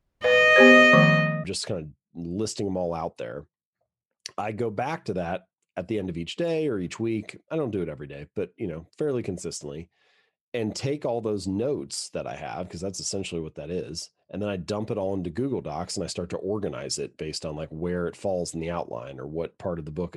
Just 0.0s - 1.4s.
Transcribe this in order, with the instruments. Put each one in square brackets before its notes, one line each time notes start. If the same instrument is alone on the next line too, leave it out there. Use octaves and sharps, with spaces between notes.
[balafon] B4 [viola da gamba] D#5
[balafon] B3 G4 C5
D#3 F3 A3